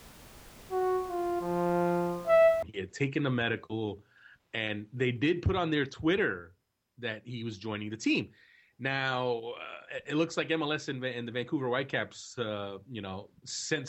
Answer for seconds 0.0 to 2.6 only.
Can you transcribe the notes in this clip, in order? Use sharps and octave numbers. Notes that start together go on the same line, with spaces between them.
F#4
F4
F3
E5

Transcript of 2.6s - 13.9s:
He had taken a medical, and they did put on their Twitter that he was joining the team. Now, uh, it looks like MLS and, and the Vancouver Whitecaps, uh, you know, sent